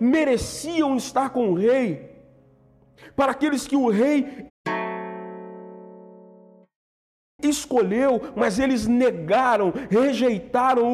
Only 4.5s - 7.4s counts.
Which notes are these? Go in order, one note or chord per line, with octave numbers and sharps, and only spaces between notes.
F#3 A3 C4 D#4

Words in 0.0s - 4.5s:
mereciam estar com o rei para aqueles que o rei